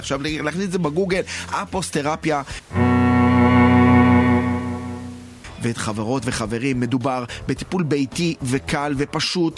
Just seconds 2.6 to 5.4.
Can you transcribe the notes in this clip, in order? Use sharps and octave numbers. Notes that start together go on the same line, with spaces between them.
F#2 B2